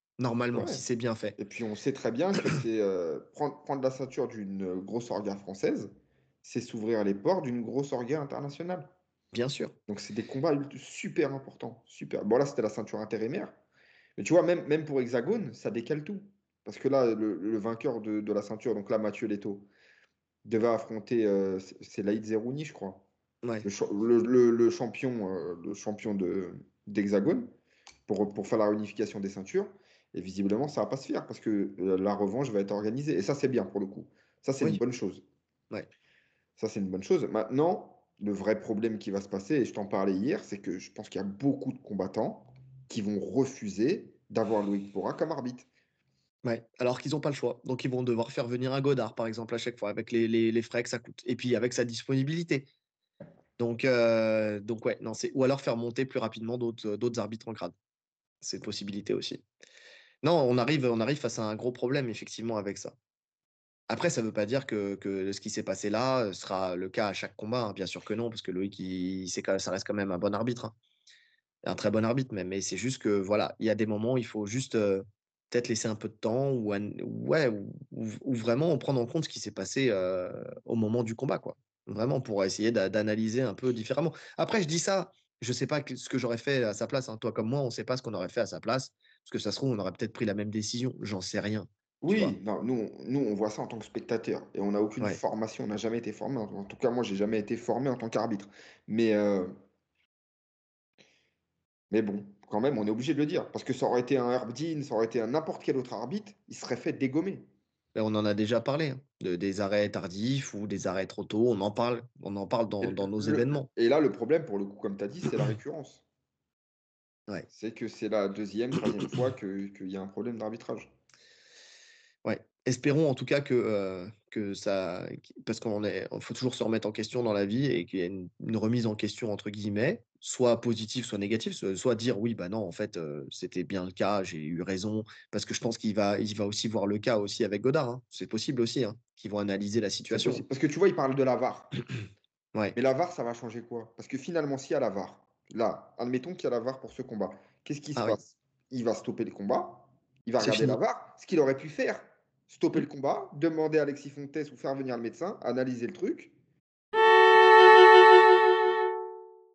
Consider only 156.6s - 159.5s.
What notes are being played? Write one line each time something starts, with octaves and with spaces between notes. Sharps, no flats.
F#4 A4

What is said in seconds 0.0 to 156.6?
normalement, si c'est bien fait. Et puis on sait très bien que c'est euh, prendre, prendre, la ceinture d'une grosse orga française, c'est s'ouvrir les portes d'une grosse orga internationale. Bien sûr. Donc c'est des combats super importants. Super. Bon là, c'était la ceinture intérimaire. Mais tu vois, même, même pour Hexagone, ça décale tout. Parce que là, le, vainqueur de, la ceinture, donc là, Mathieu Leto, devait affronter, euh, c'est Laïd Zerouni, je crois. Le, le, champion, euh, le champion d'Hexagone pour, pour faire la réunification des ceintures. Et visiblement, ça va pas se faire parce que la revanche va être organisée. Et ça, c'est bien pour le coup. Ça, c'est une bonne chose. Ouais. Ça, c'est une bonne chose. Maintenant, le vrai problème qui va se passer, et je t'en parlais hier, c'est que je pense qu'il y a beaucoup de combattants qui vont refuser d'avoir Loïc Pora comme arbitre. Ouais, alors qu'ils n'ont pas le choix. Donc, ils vont devoir faire venir un Godard, par exemple, à chaque fois, avec les, les, les frais que ça coûte. Et puis, avec sa disponibilité. Donc, euh, donc ouais, non, ou alors faire monter plus rapidement d'autres arbitres en grade. C'est une possibilité aussi. Non, on arrive, on arrive face à un gros problème, effectivement, avec ça. Après, ça ne veut pas dire que, que ce qui s'est passé là sera le cas à chaque combat. hein. Bien sûr que non, parce que Loïc, il, quand- ça reste quand même un bon arbitre. hein. Un très bon arbitre, même. Mais c'est juste que, voilà, il y a des moments où il faut juste euh, peut-être laisser un peu de temps ou, ouais, ou, vraiment prendre en compte ce qui s'est passé euh, au moment du combat, quoi. Vraiment, pour essayer d'a- d'analyser un peu différemment. Après, je dis ça, je ne sais pas ce que j'aurais fait à sa place. hein. Toi comme moi, on ne sait pas ce qu'on aurait fait à sa place. Parce que ça se trouve, on aurait peut-être pris la même décision. J'en sais rien. Oui, non, nous, on- nous, on voit ça en tant que spectateur et on n'a aucune Ouais. formation, on n'a jamais été formé. En en tout cas, moi, j'ai jamais été formé en tant qu'arbitre. Mais, euh, mais bon, quand même, on est obligé de le dire. Parce que ça aurait été un Herb Dean, ça aurait été un n'importe quel autre arbitre, il serait fait dégommer. Mais on en a déjà parlé, hein, de- des arrêts tardifs ou des arrêts trop tôt. On en parle, on en parle dans, nos le- événements. Et là, le problème, pour le coup, comme tu as dit, c'est la récurrence. Ouais. C'est que c'est la deuxième, troisième fois que- qu'il y a un problème d'arbitrage. Ouais. Espérons en tout cas que, euh, que ça. Parce qu'on est, faut toujours se remettre en question dans la vie et qu'il y ait une, une remise en question, entre guillemets, soit positive, soit négative, soit, dire oui, bah non, en fait, euh, c'était bien le cas, j'ai eu raison. Parce que je pense qu'il va, il va aussi voir le cas aussi avec Godard. hein. C'est possible aussi, hein, qu'ils vont analyser la situation. Parce que tu vois, il parle de la VAR. Ouais. Mais la VAR, ça va changer quoi? Parce que finalement, s'il y a la VAR, là, admettons qu'il y a la VAR pour ce combat, qu'est-ce qui se Ah oui. passe? Il va stopper le combat, il va regarder la. VAR, ce qu'il aurait pu faire, stopper le combat, demander à Alexis Fontes ou faire venir le médecin, analyser le truc